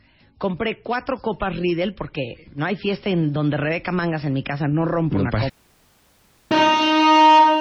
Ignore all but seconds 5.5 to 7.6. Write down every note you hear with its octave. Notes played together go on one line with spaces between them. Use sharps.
D#4 D#5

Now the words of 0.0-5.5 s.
compré cuatro copas Riedel porque no hay fiesta en donde Rebeca Mangas en mi casa no rompe No una pasa.